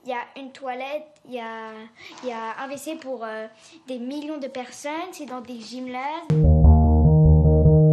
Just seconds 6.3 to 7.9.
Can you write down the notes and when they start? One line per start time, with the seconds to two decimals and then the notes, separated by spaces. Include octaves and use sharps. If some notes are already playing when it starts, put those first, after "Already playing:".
Already playing: D#3
6.44 D#2
6.64 D#2
6.84 D#3
7.05 D#3
7.25 D#2
7.44 D#3
7.65 D#3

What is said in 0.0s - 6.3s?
Il y a une toilette, il y a, il y a un WC pour euh, des millions de personnes. C'est dans des gymnases.